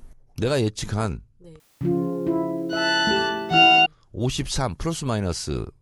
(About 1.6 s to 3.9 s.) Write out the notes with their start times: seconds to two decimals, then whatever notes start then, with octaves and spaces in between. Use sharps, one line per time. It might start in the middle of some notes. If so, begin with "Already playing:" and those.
1.81 C#3 F3 F4
2.27 E4
2.73 E5 A5 F#6
3.07 A3 G4
3.51 E3 E4 F#5 F6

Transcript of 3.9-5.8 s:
53 플러스 마이너스